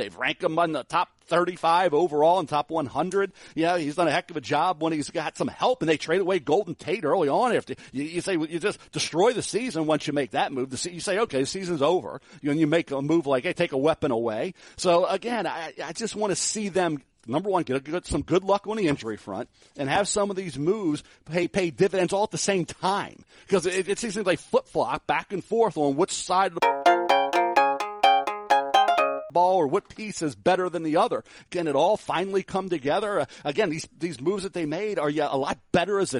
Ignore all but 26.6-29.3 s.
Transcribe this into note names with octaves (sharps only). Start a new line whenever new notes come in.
C#3 A#4
F3 A#3 F5
C#3 G5
F3 A#3
C#3 G#5
G#3
C#3 G5
G#3
C#3 G#5
G#3 G5
F5
C#3 D#5